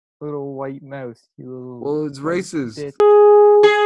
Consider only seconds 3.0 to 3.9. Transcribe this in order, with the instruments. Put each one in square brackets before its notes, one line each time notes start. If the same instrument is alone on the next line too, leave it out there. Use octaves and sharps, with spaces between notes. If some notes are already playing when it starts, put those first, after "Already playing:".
Already playing: [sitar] G#4
G#4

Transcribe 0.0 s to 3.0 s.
little white mouth. You little. Well, it's racist, bitch.